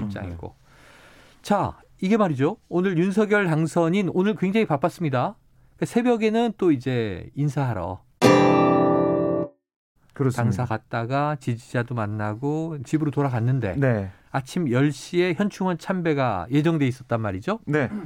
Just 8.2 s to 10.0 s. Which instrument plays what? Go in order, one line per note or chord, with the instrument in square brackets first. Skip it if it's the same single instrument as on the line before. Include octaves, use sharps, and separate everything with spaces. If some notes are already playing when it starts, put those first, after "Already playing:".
[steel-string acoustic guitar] F2 G#2 C3 E3 D4 G4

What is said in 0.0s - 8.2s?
입장이고. 자, 이게 말이죠. 오늘 윤석열 당선인 오늘 굉장히 바빴습니다. 그러니까 새벽에는 또 이제 인사하러